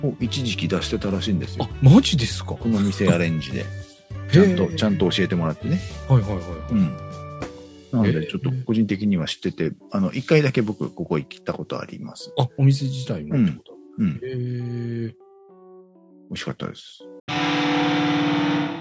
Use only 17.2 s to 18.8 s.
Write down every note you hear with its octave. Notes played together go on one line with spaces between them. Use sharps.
D3 E3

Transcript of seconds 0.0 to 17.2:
一時期出してたらしいんですよ。あ、マジですか？この店アレンジで。ちゃんとちゃんと教えてもらってね。はいはいはい。うん。なのでちょっと個人的には知っててあの一回だけ僕ここ行ったことあります。あ、お店自体もってこと、うん。へー。美味しかったです